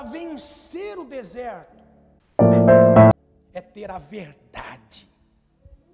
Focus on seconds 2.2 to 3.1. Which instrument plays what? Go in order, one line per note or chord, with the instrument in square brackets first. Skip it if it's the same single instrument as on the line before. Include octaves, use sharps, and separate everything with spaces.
[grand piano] A2 F3 A#3 D5
C5 E5
A2 E5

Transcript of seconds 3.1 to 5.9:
é ter a verdade,